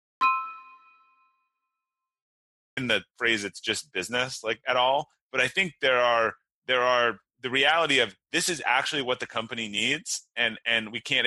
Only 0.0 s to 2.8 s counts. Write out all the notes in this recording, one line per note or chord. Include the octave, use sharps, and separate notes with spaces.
C6 E6 D#7